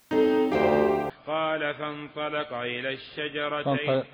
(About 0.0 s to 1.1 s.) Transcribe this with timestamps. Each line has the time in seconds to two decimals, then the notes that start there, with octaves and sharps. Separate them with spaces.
0.11 C4 D#4 A4 C#5
0.52 D2 G4 C5 F5 G5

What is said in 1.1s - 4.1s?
قال فانطلق إلى الشجرتين.